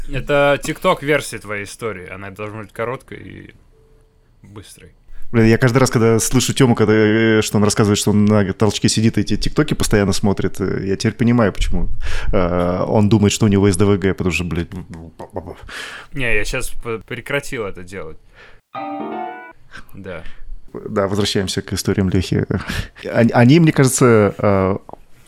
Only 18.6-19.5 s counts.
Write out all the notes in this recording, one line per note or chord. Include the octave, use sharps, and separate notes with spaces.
D4 D#4 E5 G5 D#6
A3 D#4 F4 G4 A#4
F4 A#4 F#5 A5
E4 F#6